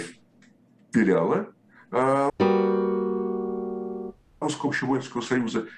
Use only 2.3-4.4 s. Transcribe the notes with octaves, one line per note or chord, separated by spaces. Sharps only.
G3 A#3 B3 F#4 G4